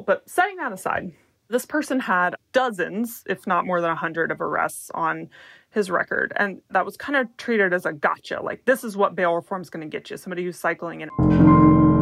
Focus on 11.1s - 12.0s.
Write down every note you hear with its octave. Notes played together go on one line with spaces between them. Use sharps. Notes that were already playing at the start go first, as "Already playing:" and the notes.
Already playing: C6
F1
F2 D#3
C6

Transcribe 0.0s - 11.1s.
But setting that aside, this person had dozens, if not more than a hundred, of arrests on his record. And that was kind of treated as a gotcha. Like, this is what bail reform is going to get you somebody who's cycling in